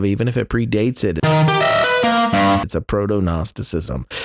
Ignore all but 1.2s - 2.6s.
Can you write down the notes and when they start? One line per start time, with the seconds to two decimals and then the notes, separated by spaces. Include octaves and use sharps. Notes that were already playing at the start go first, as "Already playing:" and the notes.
1.23 D#3
1.48 G4
1.61 D#5 E5
1.84 B4
2.04 A#3
2.33 G2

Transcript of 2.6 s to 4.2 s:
It's a proto Gnosticism.